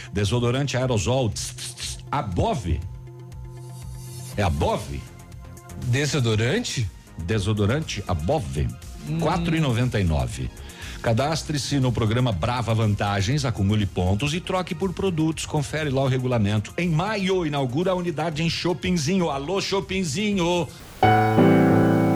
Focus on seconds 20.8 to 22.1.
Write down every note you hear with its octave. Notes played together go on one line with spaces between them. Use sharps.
A2 F#5
E3 G3 C4
A2